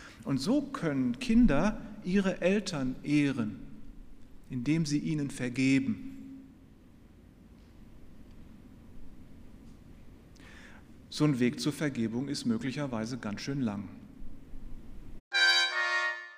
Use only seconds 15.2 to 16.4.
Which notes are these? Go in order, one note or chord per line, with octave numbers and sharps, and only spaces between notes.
F4 B4 C#5 G5
F4 D5 D#5 A5 A#5 C#6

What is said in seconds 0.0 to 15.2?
Und so können Kinder ihre Eltern ehren, indem sie ihnen vergeben. So ein Weg zur Vergebung ist möglicherweise ganz schön lang.